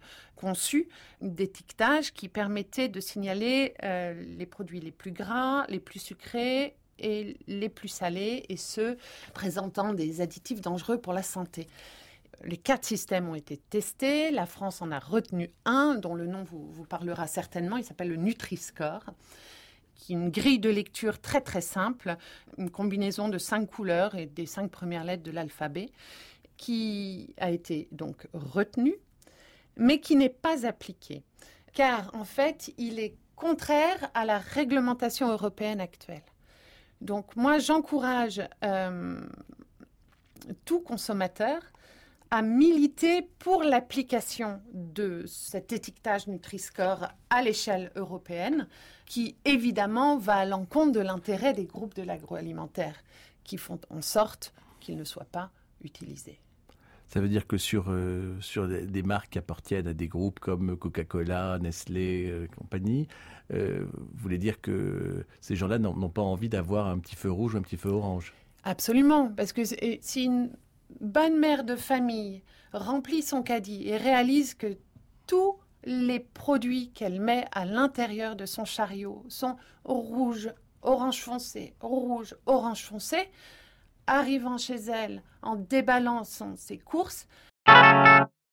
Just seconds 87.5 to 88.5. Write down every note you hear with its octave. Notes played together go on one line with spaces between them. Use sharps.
C#3 F#3 A3 C#4 A4
B4
A4
A4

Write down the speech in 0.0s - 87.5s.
conçus d'étiquetage qui permettaient de signaler les produits les plus gras, les plus sucrés et les plus salés, et ceux présentant des additifs dangereux pour la santé. Les quatre systèmes ont été testés. La France en a retenu un, dont le nom vous, parlera certainement. Il s'appelle le Nutri-Score qui est une grille de lecture très très simple, une combinaison de cinq couleurs et des cinq premières lettres de l'alphabet, qui a été donc retenu, mais qui n'est pas appliqué, car en fait, il est contraire à la réglementation européenne actuelle. Donc moi, j'encourage euh, tout consommateur à militer pour l'application de cet étiquetage Nutri-Score à l'échelle européenne, qui évidemment va à l'encontre de l'intérêt des groupes de l'agroalimentaire, qui font en sorte qu'il ne soit pas utilisé. Ça veut dire que sur euh, sur des marques qui appartiennent à des groupes comme Coca-Cola, Nestlé, euh, compagnie, euh, vous voulez dire que ces gens-là n'ont pas envie d'avoir un petit feu rouge ou un petit feu orange? Absolument, parce que si une bonne mère de famille remplit son caddie et réalise que tous les produits qu'elle met à l'intérieur de son chariot sont rouge, orange foncé, rouge, orange foncé, arrivant chez elle, en déballant son, ses courses,